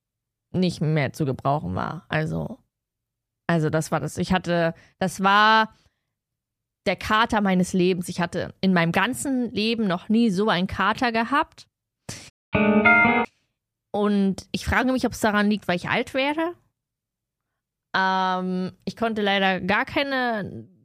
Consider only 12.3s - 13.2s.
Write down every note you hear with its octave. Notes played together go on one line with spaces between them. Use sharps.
G#3 A3 D4
D#4 F5
A#3 B3 G#4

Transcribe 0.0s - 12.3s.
nicht mehr zu gebrauchen war. Also also das war das. Ich hatte das war der Kater meines Lebens. Ich hatte in meinem ganzen Leben noch nie so einen Kater gehabt